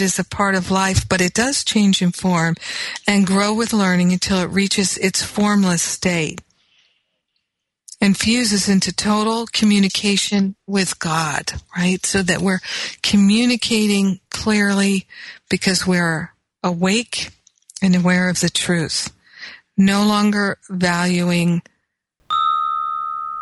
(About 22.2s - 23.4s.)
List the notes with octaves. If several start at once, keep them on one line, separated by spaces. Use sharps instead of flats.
D#6 E6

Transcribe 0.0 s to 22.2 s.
is a part of life, but it does change in form and grow with learning until it reaches its formless state and fuses into total communication with God, right? So that we're communicating clearly because we're awake and aware of the truth, no longer valuing